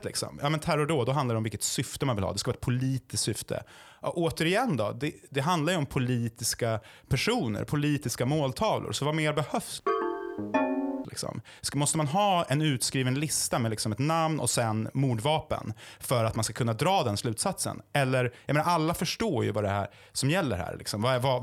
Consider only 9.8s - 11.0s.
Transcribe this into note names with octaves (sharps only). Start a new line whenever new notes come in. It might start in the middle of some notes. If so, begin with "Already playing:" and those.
F4 G4 A4 G6
D#4
G#2
C4 C#4 F#4 D#5 A5